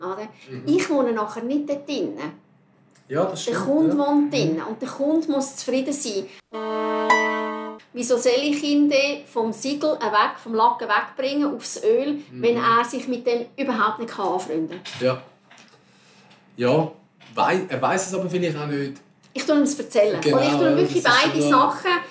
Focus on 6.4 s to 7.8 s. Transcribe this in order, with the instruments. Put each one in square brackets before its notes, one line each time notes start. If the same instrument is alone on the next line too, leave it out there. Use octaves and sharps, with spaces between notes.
[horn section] A3 D#4
[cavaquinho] B5